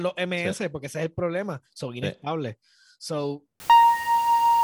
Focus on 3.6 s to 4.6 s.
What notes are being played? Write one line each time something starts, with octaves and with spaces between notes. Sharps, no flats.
A#5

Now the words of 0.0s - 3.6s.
los MS porque ese es el problema. Son inestables. So,